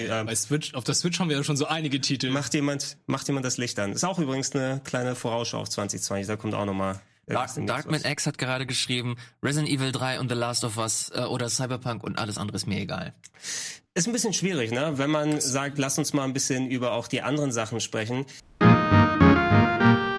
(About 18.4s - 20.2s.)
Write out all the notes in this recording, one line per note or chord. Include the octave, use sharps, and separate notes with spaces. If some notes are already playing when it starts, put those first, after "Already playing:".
A#2 F3 G#3 D#4
G2 D#3 A#3
F2 D#3 G#3 C#4
F4
G#2 D#3 A#3
A#2 G3 A#3 G4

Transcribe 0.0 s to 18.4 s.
Äh, Bei Switch, auf der Switch haben wir ja schon so einige Titel. macht jemand, macht jemand das Licht an. Ist auch übrigens eine kleine Vorausschau auf 2020. Da kommt auch nochmal. Dark, Darkman X hat gerade geschrieben, Resident Evil 3 und The Last of Us äh, oder Cyberpunk und alles andere ist mir egal. Ist ein bisschen schwierig, ne? Wenn man sagt, lass uns mal ein bisschen über auch die anderen Sachen sprechen.